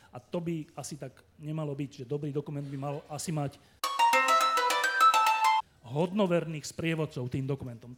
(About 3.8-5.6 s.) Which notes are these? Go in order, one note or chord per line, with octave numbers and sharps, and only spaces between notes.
C#6
A#5
C4
E5
E6
B4
D5
G6
E6
A5
A5
C6